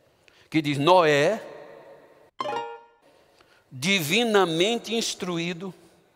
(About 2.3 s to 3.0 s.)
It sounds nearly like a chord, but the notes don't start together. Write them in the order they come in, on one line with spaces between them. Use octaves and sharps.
C6 D5 G#5 A#4 A#5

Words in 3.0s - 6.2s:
divinamente instruído,